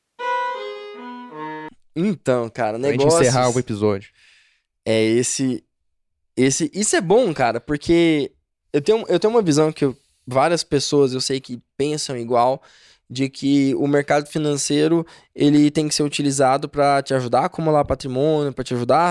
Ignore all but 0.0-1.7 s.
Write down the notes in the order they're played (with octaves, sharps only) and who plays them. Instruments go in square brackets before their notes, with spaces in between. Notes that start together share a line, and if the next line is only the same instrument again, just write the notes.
[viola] B4 C5
G#4
B3
D#3